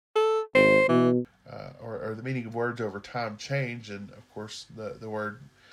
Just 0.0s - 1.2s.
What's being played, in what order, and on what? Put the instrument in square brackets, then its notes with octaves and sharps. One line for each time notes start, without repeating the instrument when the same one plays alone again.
[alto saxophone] A4
[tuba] G#1 [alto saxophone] C5
[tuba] B2 [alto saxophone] E3